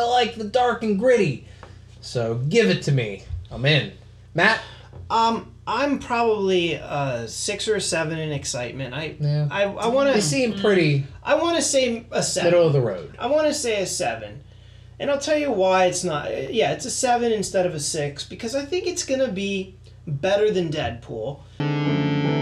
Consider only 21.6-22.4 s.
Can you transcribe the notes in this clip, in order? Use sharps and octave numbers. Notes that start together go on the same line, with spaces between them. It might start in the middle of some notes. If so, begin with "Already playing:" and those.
Already playing: D3 D#3 G#3 C4
F#2 C#3 F3 A3
C3 E3 A3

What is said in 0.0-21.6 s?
I like the dark and gritty. So give it to me. I'm in. Matt? Um, I'm probably a six or a seven in excitement. I Yeah. I, I want They to seem pretty I want to say a seven. middle of the road. I want to say a seven. And I'll tell you why it's not. Yeah, it's a seven instead of a six because I think it's going to be better than Deadpool.